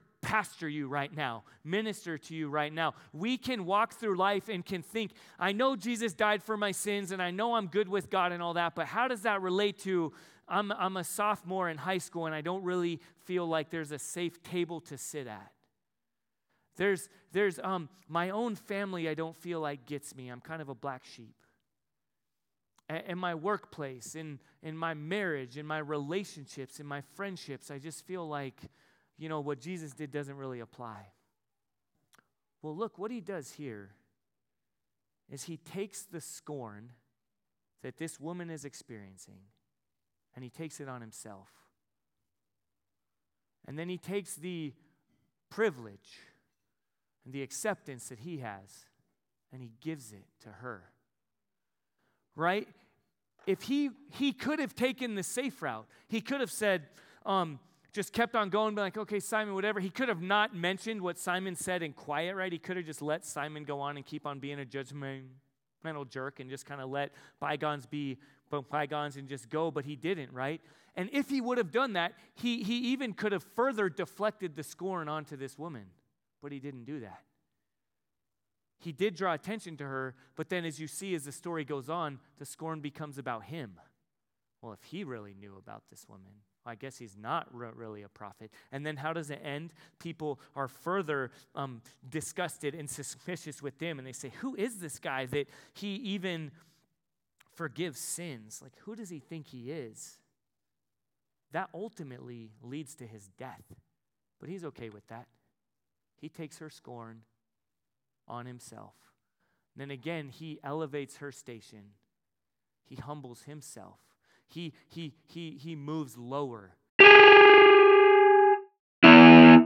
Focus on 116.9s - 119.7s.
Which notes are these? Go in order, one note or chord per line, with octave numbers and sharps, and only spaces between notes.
G4 G#4
B3 E4